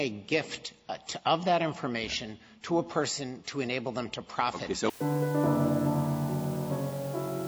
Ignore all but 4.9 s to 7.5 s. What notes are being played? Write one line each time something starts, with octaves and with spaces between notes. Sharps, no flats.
D3 B4
B4
D4
F#1 E4
D4
D3
F#3
C#3 C#4
F#3 E4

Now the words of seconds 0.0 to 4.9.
a gift uh, of that information to a person to enable them to profit. Okay, so